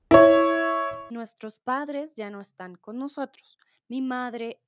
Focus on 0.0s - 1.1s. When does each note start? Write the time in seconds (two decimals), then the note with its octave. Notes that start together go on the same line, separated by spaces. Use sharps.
0.11 E4 C#5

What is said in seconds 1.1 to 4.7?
nuestros padres ya no están con nosotros, mi madre